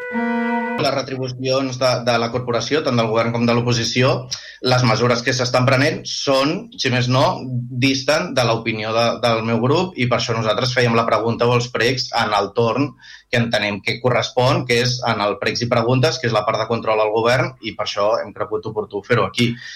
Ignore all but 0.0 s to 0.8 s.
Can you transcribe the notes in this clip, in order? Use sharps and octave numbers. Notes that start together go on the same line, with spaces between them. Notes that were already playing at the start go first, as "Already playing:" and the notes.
Already playing: B4
A#3